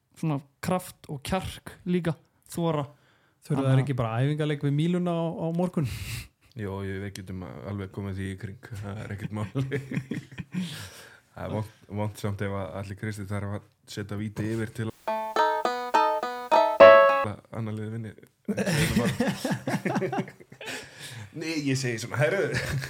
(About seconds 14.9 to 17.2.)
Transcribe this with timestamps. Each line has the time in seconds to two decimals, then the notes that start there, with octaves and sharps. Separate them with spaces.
15.08 A3
15.36 D#4 A4
15.65 B3
15.94 D#4 A4 D#5
16.23 B3
16.52 D#4 A4 E5
16.80 A3 C#5 E5
17.09 C#4